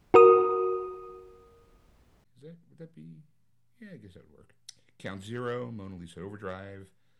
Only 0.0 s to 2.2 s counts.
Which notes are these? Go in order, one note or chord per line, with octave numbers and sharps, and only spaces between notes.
F#4 A#4 D#6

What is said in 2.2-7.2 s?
Is that would that be? Yeah, I guess that would work. Count Zero, Mona Lisa Overdrive.